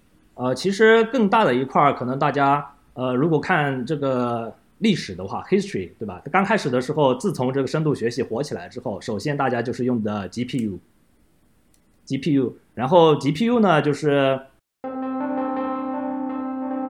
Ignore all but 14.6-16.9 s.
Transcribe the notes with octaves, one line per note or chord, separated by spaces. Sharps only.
C4
C4
D4
C4
C4
D4
C4
D4
C4